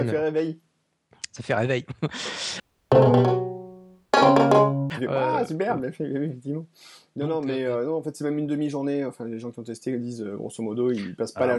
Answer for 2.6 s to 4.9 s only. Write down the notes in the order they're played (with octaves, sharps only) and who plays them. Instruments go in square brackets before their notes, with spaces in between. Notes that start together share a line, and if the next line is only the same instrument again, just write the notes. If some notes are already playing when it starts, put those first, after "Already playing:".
[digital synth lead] C3 [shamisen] A3
[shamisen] G#3
[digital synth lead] B2
[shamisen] G3
F#3
C#4
[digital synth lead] C#3 [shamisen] C4
[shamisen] A#3
G#3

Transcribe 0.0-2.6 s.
Ça fait réveil. Ça fait réveil. Ah,